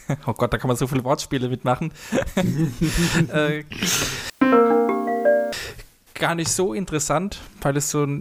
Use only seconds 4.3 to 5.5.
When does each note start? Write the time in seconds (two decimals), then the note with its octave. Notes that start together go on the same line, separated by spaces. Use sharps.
4.41 C4
4.52 A#3 A#4
4.70 D4
4.89 G4
5.07 F5
5.25 D5